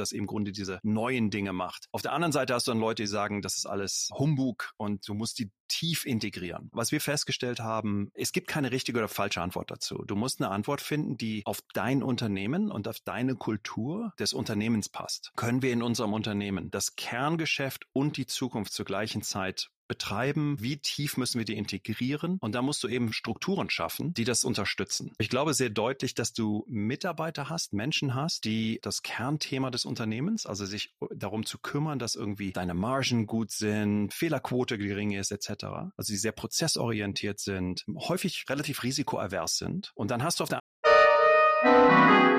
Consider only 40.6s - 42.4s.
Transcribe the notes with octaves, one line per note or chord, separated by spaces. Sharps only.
A4 A#4 D5 D#5 F#5 A#5
D#5
B3 C4 D4 B4 C5 E5
E3 G3 A#3 F#4 B4
F3 C4 F#4 G#4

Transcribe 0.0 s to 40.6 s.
das im Grunde diese neuen Dinge macht. Auf der anderen Seite hast du dann Leute, die sagen, das ist alles Humbug und du musst die tief integrieren. Was wir festgestellt haben, es gibt keine richtige oder falsche Antwort dazu. Du musst eine Antwort finden, die auf dein Unternehmen und auf deine Kultur des Unternehmens passt. Können wir in unserem Unternehmen das Kerngeschäft und die Zukunft zur gleichen Zeit betreiben, wie tief müssen wir die integrieren und da musst du eben Strukturen schaffen, die das unterstützen. Ich glaube sehr deutlich, dass du Mitarbeiter hast, Menschen hast, die das Kernthema des Unternehmens, also sich darum zu kümmern, dass irgendwie deine Margen gut sind, Fehlerquote gering ist etc. Also die sehr prozessorientiert sind, häufig relativ risikoavers sind und dann hast du auf der